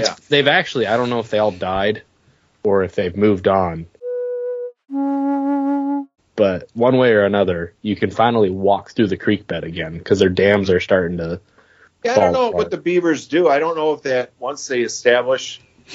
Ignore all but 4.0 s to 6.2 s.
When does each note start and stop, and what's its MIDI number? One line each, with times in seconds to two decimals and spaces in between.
4.01 4.66 71
4.91 5.99 61